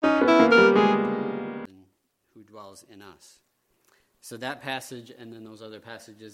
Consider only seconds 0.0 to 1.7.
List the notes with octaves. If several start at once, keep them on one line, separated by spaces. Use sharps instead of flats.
C#4 D#4
B3
E4
A#3
A#4
G3
G#3 G#4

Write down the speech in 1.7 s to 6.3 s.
in, who dwells in us. So that passage and then those other passages